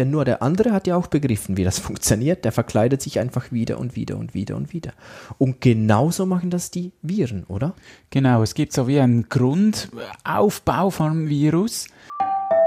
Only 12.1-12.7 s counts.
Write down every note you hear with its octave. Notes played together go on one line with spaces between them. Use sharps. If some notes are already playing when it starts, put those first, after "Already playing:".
Already playing: D6
G5
E5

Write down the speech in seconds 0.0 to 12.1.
Nur der andere hat ja auch begriffen, wie das funktioniert. Der verkleidet sich einfach wieder und wieder und wieder und wieder. Und genauso machen das die Viren, oder? Genau, es gibt so wie einen Grundaufbau vom Virus.